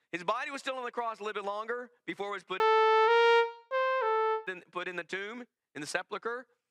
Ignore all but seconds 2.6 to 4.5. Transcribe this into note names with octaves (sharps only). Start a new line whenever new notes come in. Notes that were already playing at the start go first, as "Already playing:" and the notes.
Already playing: A4
A#4
C5
A4